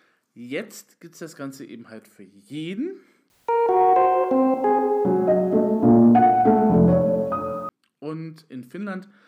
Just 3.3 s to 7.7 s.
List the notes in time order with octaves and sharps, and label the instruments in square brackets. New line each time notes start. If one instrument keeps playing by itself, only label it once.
[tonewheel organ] A#4
F#4
C5
C4
G#4
[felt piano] F#3
D#5
A3
A#2
F#5
A3
F1
C#5
D#6